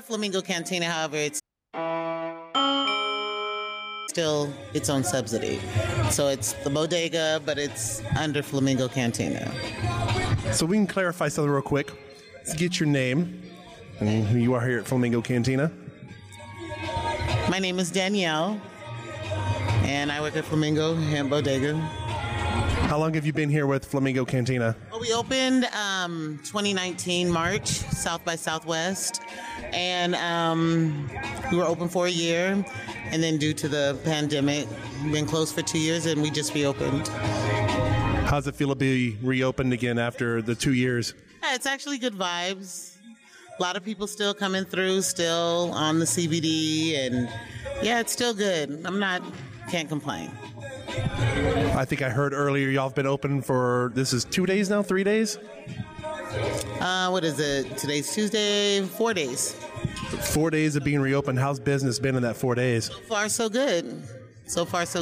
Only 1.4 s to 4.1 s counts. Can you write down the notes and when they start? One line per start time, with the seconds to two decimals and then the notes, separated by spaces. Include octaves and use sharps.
1.74 E3
2.55 C#4 E6 G7
2.87 G#3 D7